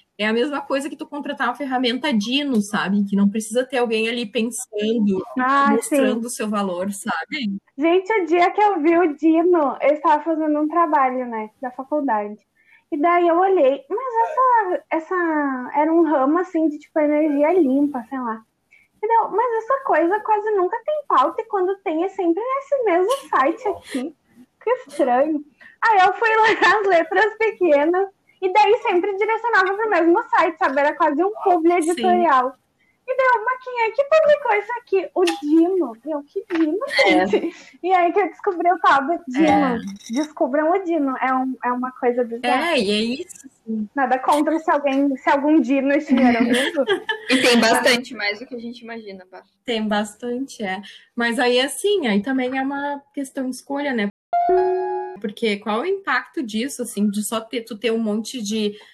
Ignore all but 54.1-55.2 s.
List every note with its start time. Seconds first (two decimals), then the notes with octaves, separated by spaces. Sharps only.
54.33 F5
54.41 F#5
54.49 F#4
54.57 G#5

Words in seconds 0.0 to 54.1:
É a mesma coisa que tu contratar uma ferramenta Dino, sabe? Que não precisa ter alguém ali pensando, ah, mostrando o seu valor, sabe? Gente, o dia que eu vi o Dino, eu estava fazendo um trabalho, né, da faculdade. E daí eu olhei, mas essa, essa era um ramo assim de tipo energia limpa, sei lá. Entendeu? Mas essa coisa quase nunca tem pauta e quando tem é sempre nesse mesmo site aqui. Que estranho. Aí eu fui ler as letras pequenas e daí sempre direcionava para o mesmo site, sabe? Era quase um publi editorial. Sim. E deu, mas quem é que publicou isso aqui? O Dino. Eu, que Dino, gente? É. E aí que eu descobri o tal do Dino. É. Descubram o Dino. É, um, é uma coisa bizarra. É, e é isso. Nada contra se alguém, se algum Dino estiver ouvindo. e tem bastante, mais do que a gente imagina, Bah. Tem bastante, é. Mas aí, assim, aí também é uma questão de escolha, né?